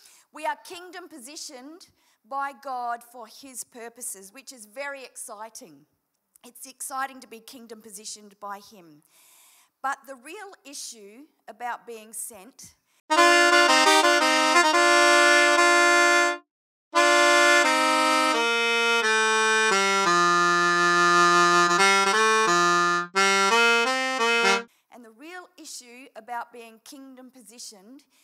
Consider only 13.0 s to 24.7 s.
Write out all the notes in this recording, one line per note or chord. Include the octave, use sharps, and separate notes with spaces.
D#4
D4 F4
D4 F4
C4 D#4
D#4 G4
D4 F4
C4 D#4
F4
D#4
D4 F4
D4 F4
D4 F4
C4 D#4
A#3
A3
G3
F3
F3
G3
G3
A3
F3
G3
A#3
C4
A#3
G3